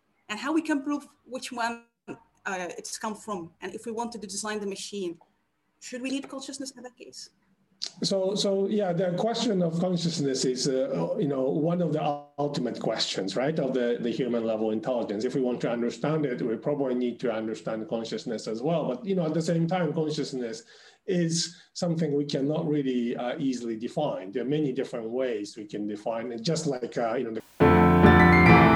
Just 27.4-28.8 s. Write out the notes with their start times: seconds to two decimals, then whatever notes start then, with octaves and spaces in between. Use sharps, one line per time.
27.60 F2 D3 A3
28.03 F2 D3 G3 A6
28.20 B6
28.32 C7
28.46 C2 C3 E3 A3 B6 D7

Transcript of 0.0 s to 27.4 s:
and how we can prove which one uh, it's come from and if we wanted to design the machine should we need consciousness in that case so, so yeah, the question of consciousness is, uh, you know, one of the ultimate questions, right, of the, the human level intelligence. If we want to understand it, we probably need to understand consciousness as well. But, you know, at the same time, consciousness is something we cannot really uh, easily define. There are many different ways we can define it, just like, uh, you know, the